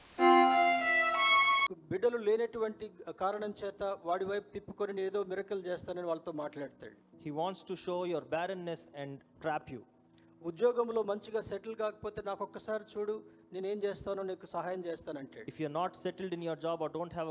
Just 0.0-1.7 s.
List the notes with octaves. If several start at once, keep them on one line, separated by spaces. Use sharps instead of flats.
C4 F4
F5
E5
C#6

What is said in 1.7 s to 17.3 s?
బిడ్డలు లేనటువంటి కారణం చేత వాడి వైపు తిప్పుకొని నేను ఏదో మిరకలు చేస్తానని వాళ్ళతో మాట్లాడతాడు He wants to show your barrenness and trap you. ఉద్యోగంలో మంచిగా సెటిల్ కాకపోతే నాకు ఒక్కసారి చూడు నేనేం చేస్తానో నీకు సహాయం చేస్తానంటాడు If you're not settled in your job or don't have